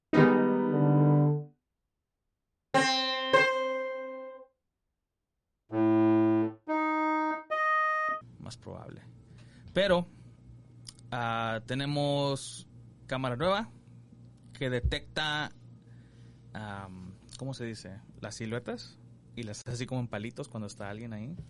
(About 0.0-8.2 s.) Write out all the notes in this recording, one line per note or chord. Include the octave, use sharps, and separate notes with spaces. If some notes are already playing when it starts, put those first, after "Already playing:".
D#3 G3 G#3 B3 D#4
D3
C4
C5
A2
D#4
D#5